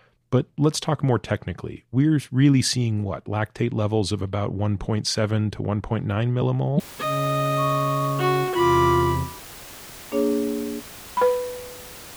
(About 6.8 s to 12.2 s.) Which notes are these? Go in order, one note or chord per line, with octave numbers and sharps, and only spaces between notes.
C#3 D#5
C#6
F#4
E2 C3 F4 B5 D6
A#3 D4 G#4 C#5
B4 B5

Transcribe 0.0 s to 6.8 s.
But let's talk more technically. We're really seeing what? Lactate levels of about 1.7 to 1.9 millimole?